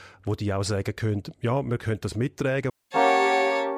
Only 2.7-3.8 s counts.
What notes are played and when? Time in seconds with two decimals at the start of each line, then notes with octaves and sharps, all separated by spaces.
2.94 A#3 C#4 G4 C#5 F#5 A5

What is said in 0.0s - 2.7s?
wo die auch sagen können, ja, wir können das mittragen,